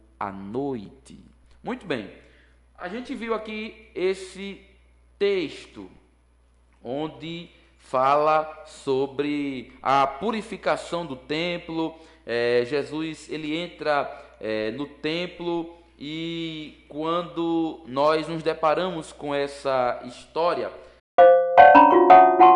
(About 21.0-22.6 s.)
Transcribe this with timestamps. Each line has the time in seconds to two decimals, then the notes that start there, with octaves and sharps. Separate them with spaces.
21.18 C5 F5 D6
21.57 C#5 D5 F5 F#5 A5 C#6
21.74 C#4 D4 A#5 B5 C#6
21.91 F4 F#4 C#6
22.10 C#5 E5 F#5 A5 C#6 D#6
22.39 F4 F#5 A5 C6 C#6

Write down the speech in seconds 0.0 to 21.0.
a noite. Muito bem, a gente viu aqui esse texto onde fala sobre a purificação do templo. É, Jesus ele entra é, no templo e quando nós nos deparamos com essa história,